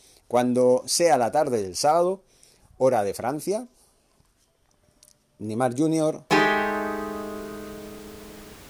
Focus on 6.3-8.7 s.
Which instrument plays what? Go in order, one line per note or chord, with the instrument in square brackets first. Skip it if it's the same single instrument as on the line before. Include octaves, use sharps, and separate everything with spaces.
[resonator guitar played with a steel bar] G#3 A3 D#4 G4